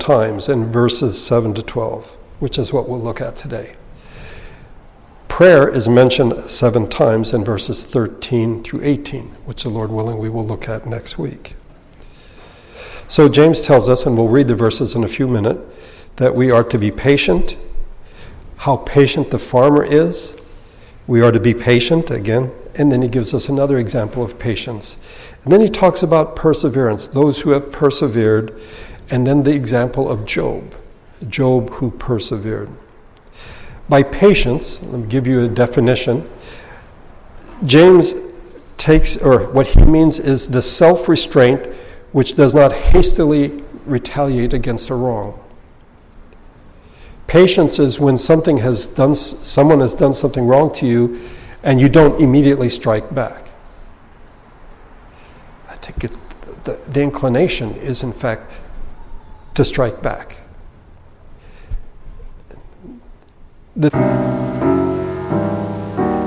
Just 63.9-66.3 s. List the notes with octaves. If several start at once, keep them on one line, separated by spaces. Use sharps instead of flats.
C2 B2 G3 D#4
F#2 C#3 F#3 E4
G#2 E3 G3
D#2 D#3 G3 F#4